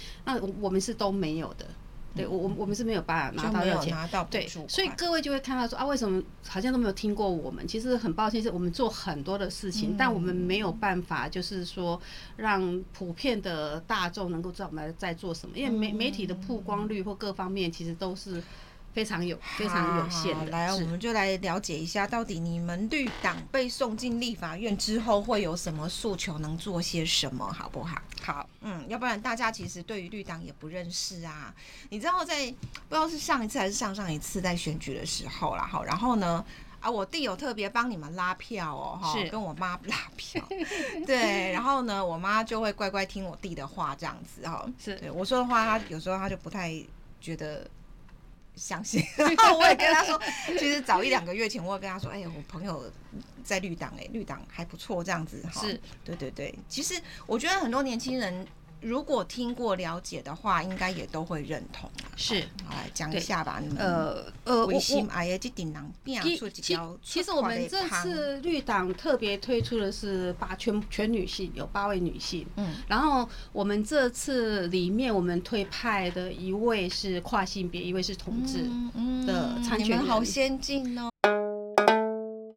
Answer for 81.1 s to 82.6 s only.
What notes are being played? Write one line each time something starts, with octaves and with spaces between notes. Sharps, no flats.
G#3
G#3
A3